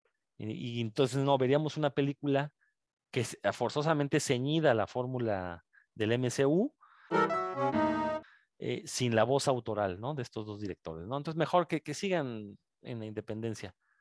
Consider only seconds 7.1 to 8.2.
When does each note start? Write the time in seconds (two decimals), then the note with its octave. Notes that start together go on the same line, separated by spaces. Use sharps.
7.11 E3 G3 A4 A#4
7.30 F#3 E5 E6
7.55 C3 C#4
7.72 D#2 A2 D#4